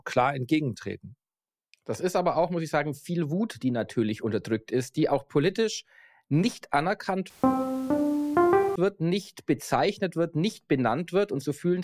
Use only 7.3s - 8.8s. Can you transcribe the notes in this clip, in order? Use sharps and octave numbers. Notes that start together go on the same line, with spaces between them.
C4
D4
F4
G4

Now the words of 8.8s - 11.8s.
wird, nicht bezeichnet wird, nicht benannt wird. Und so fühlen